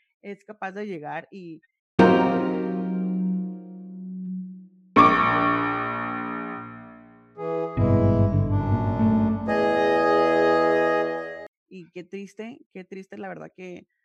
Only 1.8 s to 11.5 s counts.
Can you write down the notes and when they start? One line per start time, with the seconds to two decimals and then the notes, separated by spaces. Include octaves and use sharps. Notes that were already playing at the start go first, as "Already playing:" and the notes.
1.99 F#3 C4 D#4 F4 G4 A#4
4.96 A#1 C#6 D6
7.37 E3 G#4
7.77 G#1 G2 B2 E3 G#3 E4
8.33 D3
8.50 F#2 D4
8.72 A#2
8.99 A3
9.48 E2 G#4 D#5